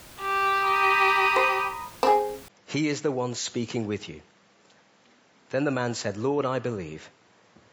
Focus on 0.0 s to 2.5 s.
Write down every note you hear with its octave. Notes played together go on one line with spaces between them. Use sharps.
G4
A#5 B5 D#6
C5
C4 G#4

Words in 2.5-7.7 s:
he is the one speaking with you. Then the man said, Lord, I believe.